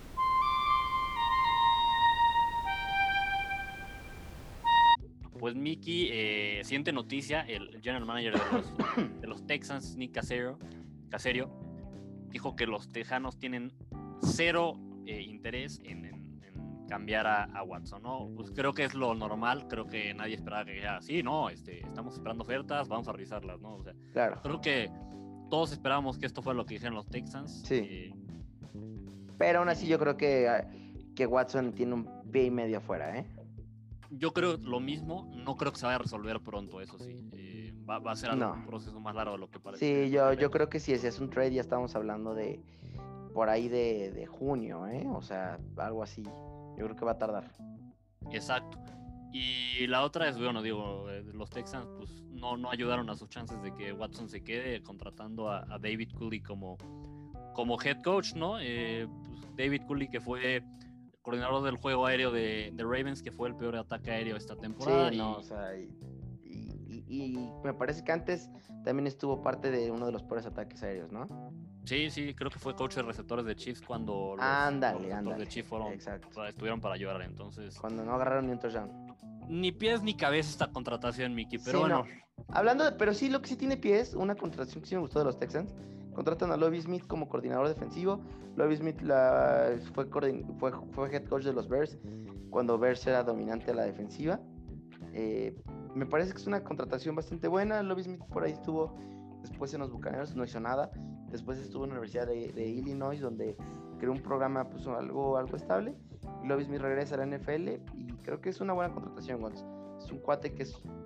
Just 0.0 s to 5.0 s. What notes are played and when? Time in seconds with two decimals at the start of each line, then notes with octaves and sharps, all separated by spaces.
0.17 C6
0.42 D6
0.67 C6
0.91 C6
1.16 A#5
1.31 C6
1.45 A#5
2.65 G5
4.64 A#5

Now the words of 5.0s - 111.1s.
Pues Mickey, eh, siguiente noticia, el general manager de los, Texans, Nick Caserio, Caserio, dijo que los tejanos tienen cero eh, interés en, cambiar a, Watson, ¿no? Pues creo que es lo normal, creo que nadie esperaba que ya, sí, no, este, estamos esperando ofertas, vamos a revisarlas, ¿no? O sea, claro. creo que todos esperábamos que esto fuera lo que dijeron los Texans. Sí. Eh, pero aún así yo creo que, que Watson tiene un pie y medio afuera, ¿eh? Yo creo lo mismo, no creo que se vaya a resolver pronto, eso sí. Eh, va, a ser un proceso más largo de lo que parece. Sí, yo, yo creo que si ese es un trade ya estamos hablando de por ahí de, junio, ¿eh? O sea, algo así. Yo creo que va a tardar. Exacto. Y la otra es, bueno, digo, eh, los Texans pues no, no ayudaron a sus chances de que Watson se quede contratando a, a David Cooley como como head coach, ¿no? Eh, pues, David Cooley, que fue coordinador del juego aéreo de, Ravens, que fue el peor ataque aéreo esta temporada. Sí, no, o sea, y, me parece que antes también estuvo parte de uno de los peores ataques aéreos, ¿no? Sí, sí, creo que fue coach de receptores de Chiefs cuando los, ándale, ándale. de Chiefs fueron, estuvieron para ayudar, entonces. Cuando no agarraron ni un touchdown. Ni pies ni cabeza esta contratación, Mickey, pero bueno. Hablando de, pero sí, lo que sí tiene pies, una contratación que sí me gustó de los Texans, contratan a Lovie Smith como coordinador defensivo. Lovie Smith fue, head coach de los Bears cuando Bears era dominante a la defensiva. Eh, me parece que es una contratación bastante buena. Lovie Smith por ahí estuvo después en los Bucaneros, no hizo nada. Después estuvo en la Universidad de, Illinois, donde creó un programa pues, algo, algo estable. Lovie Smith regresa a la NFL y creo que es una buena contratación, Es un cuate que es